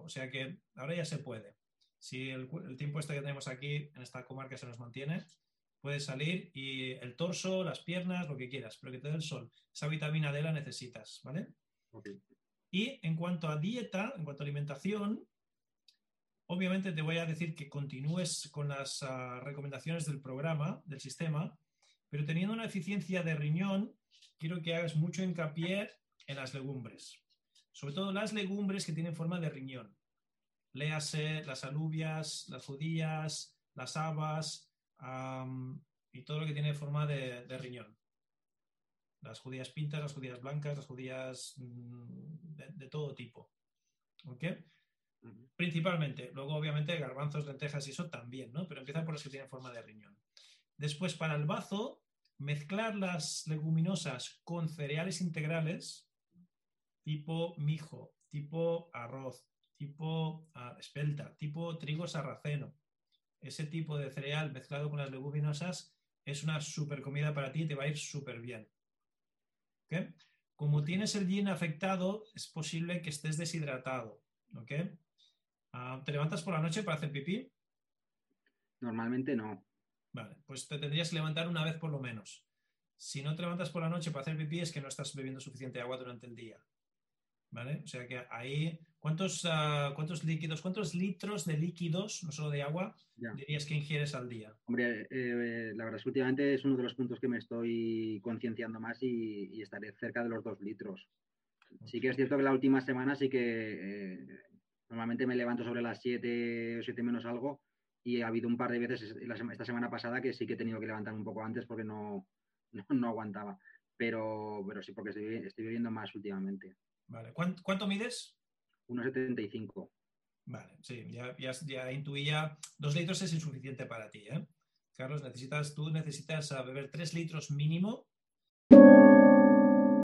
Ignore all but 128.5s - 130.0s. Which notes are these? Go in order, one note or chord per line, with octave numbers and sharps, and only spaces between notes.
G#3 B3 C4 D4 C#5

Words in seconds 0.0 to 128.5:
O sea que ahora ya se puede. Si el, tiempo este que tenemos aquí en esta comarca se nos mantiene, puedes salir y el torso, las piernas, lo que quieras, pero que te dé el sol. Esa vitamina D la necesitas, ¿vale? Y en cuanto a dieta, en cuanto a alimentación, Obviamente te voy a decir que continúes con las ah, recomendaciones del programa, del sistema, pero teniendo una eficiencia de riñón, quiero que hagas mucho hincapié en las legumbres. Sobre todo las legumbres que tienen forma de riñón. Léase las alubias, las judías, las habas y todo lo que tiene forma de, riñón. Las judías pintas, las judías blancas, las judías mm, de, de todo tipo. ¿Ok? Principalmente. Luego, obviamente, garbanzos, lentejas y eso también, ¿no? Pero empieza por los que tienen forma de riñón. Después, para el bazo, mezclar las leguminosas con cereales integrales, tipo mijo, tipo arroz, tipo ah, espelta, tipo trigo sarraceno. Ese tipo de cereal mezclado con las leguminosas es una super comida para ti y te va a ir súper bien. Como tienes el yin afectado, es posible que estés deshidratado. ¿ok? Ah, ¿Te levantas por la noche para hacer pipí? Normalmente no. Vale, pues te tendrías que levantar una vez por lo menos. Si no te levantas por la noche para hacer pipí es que no estás bebiendo suficiente agua durante el día. ¿Vale? O sea que ahí, ¿cuántos, ah, ¿cuántos líquidos, cuántos litros de líquidos, no solo de agua, dirías que ingieres al día? Hombre, eh, la verdad es que últimamente es uno de los puntos que me estoy concienciando más y, estaré cerca de los dos litros. Sí que es cierto que la última semana sí que eh, Normalmente me levanto sobre las 7 o 7 menos algo y ha habido un par de veces esta semana pasada que sí que he tenido que levantarme un poco antes porque no, no, aguantaba. Pero, pero sí, porque estoy, estoy viviendo más últimamente. Vale. ¿Cuánto, mides? 1,75. Vale, sí, ya, ya, ya, intuía. Dos litros es insuficiente para ti, ¿eh? Carlos, necesitas, tú necesitas beber tres litros mínimo